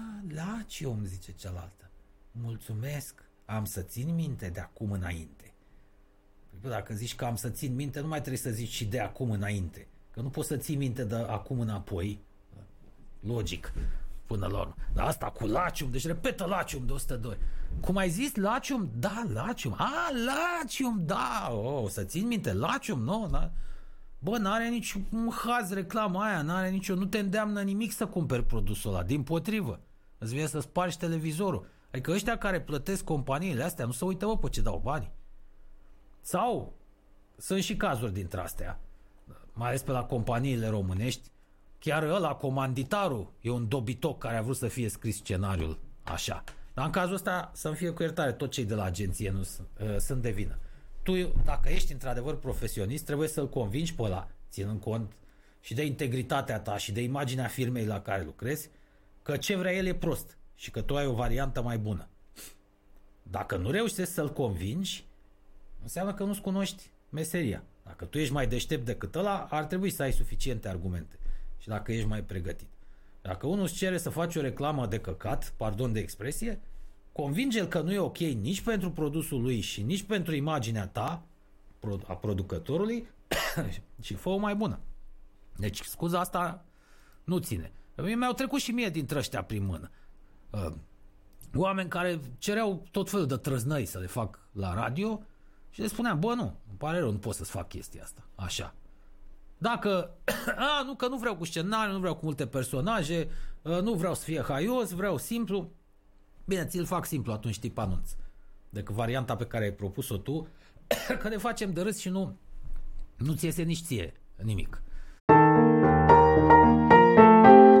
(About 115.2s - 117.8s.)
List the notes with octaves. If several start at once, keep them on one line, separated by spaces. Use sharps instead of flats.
D#3 A4 A5
A#3
D#2
D#2 A#4 A#5
D#3
A#4 A#5
A#3
F3 A#4 A#5
A3 A4 A5
C4 G4 G5